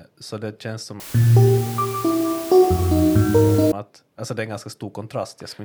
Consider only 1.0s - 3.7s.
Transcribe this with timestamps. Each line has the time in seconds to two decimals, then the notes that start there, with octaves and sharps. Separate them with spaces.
1.14 A#2
1.36 G4
1.78 D6
2.04 E4
2.51 F#4
2.70 F2
2.91 D#4
3.15 G#2
3.35 A#4
3.58 D#4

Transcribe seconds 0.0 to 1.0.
Eh, Så det känns som